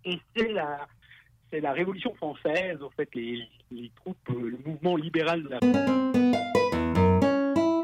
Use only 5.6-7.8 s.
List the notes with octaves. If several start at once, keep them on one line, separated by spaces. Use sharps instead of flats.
B3
C#4
C4
B3
F5
B4
E2
F#2
C#4
E4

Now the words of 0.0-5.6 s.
Et c'est la, c'est la Révolution française, en fait, les, les troupes, euh, le mouvement libéral de la